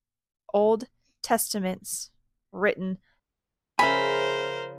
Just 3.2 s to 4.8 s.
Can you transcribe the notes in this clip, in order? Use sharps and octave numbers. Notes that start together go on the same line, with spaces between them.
C#3 F3 C#4 A#4 C5 E5 G#5 B5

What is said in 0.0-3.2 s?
Old Testaments written